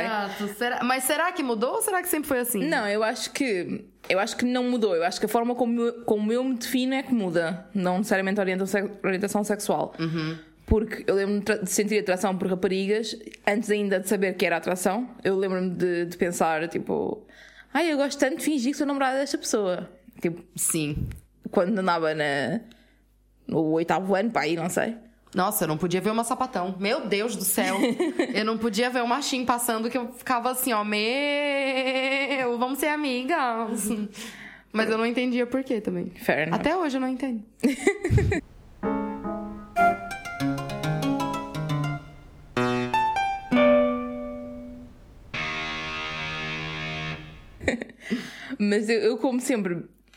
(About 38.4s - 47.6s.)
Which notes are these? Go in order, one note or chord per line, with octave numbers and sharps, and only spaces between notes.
G#3 C#4 A4
G#3 E4
A#1 G3 F5 D7
G5
F5
C#3
F4
G#3
D#3
C#4
E4
E5
D#3
D3
F5
B2
A5
G5
B3 D5
D#2 D#3